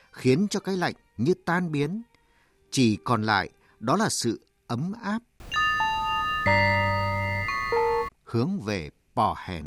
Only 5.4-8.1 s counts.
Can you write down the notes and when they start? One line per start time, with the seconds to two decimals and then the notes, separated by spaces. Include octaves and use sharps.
5.52 D#6 A6 F7
5.80 A5
6.46 G2 D5 A#5 B6 C7
7.48 C#6
7.72 A#4 A5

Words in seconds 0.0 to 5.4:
khiến cho cái lạnh như tan biến. Chỉ còn lại đó là sự ấm áp